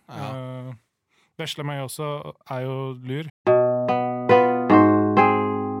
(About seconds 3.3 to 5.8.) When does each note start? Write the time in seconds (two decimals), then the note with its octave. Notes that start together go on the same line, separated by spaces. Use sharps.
3.47 B2
3.88 B3
4.29 B3 F4 B4
4.70 G#2 F#4 C5
5.17 C4 G#4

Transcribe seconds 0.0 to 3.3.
Ja. Uh, Vesle også er jo lur.